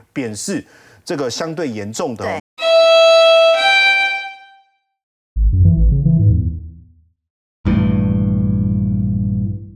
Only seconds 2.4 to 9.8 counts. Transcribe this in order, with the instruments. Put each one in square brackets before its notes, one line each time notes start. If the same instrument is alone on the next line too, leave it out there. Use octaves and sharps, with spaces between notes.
[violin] E5
G5
[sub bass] G#1
F#2
E3
A1
C#3
E3
G#2
E2
[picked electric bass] A#1 G2 E3 A3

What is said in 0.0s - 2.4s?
贬是这个相对严重的。